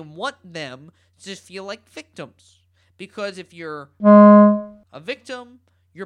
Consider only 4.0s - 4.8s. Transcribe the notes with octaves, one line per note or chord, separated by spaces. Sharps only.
G#3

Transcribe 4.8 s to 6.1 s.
a victim, you're